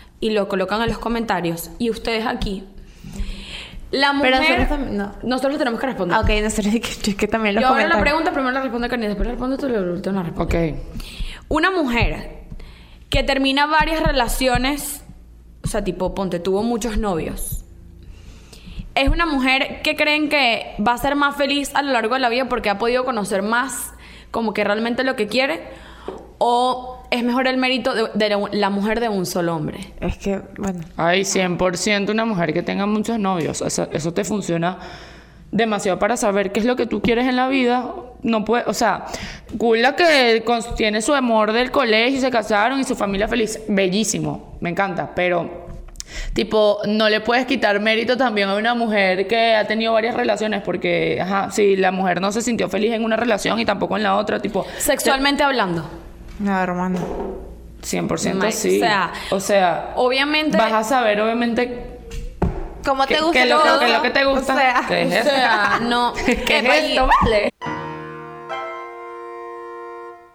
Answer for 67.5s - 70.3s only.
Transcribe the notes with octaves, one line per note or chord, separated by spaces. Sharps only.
D#2 F4 A#4 A#5 B5
E5 G5 C6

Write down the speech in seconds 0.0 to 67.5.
y lo colocan en los comentarios y ustedes aquí? La mujer. Pero nosotros no. Nosotros tenemos que responder. Ok, no sé, que, es que también los Yo ahora la pregunta, primero la responde Karen, después la responde tú y última la responde. Ok. Una mujer que termina varias relaciones, o sea, tipo, ponte, tuvo muchos novios. Es una mujer que creen que va a ser más feliz a lo largo de la vida porque ha podido conocer más como que realmente lo que quiere. O es mejor el mérito de, de la- mujer de un solo hombre. Es que, bueno. Ay, 100% una mujer que tenga muchos novios. Eso, eso te funciona demasiado para saber qué es lo que tú quieres en la vida. No puede, o sea, cool la que tiene su amor del colegio y se casaron y su familia feliz. Bellísimo, me encanta, pero tipo, no le puedes quitar mérito también a una mujer que ha tenido varias relaciones porque, ajá, si la mujer no se sintió feliz en una relación y tampoco en la otra, tipo, Sexualmente hablando. No, hermano. 100% Mike, sí. o sea, o sea, Obviamente. vas a saber obviamente ¿Cómo te ¿Qué- gusta qué es lo que- todo? qué es lo que te gusta? O sea, ¿Qué es O eso? sea, no. ¿Qué es Epa, esto, y- vale?